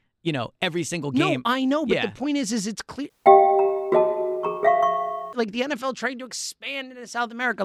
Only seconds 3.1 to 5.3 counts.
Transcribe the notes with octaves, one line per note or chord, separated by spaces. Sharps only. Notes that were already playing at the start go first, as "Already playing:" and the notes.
G4 D#5 F5 G5
A#5
F#4 G#4 D#5 A5
G#4 A#5 C#6
G#4 E5 F5 C#6
C#6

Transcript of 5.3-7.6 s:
Like the NFL trying to expand into South America.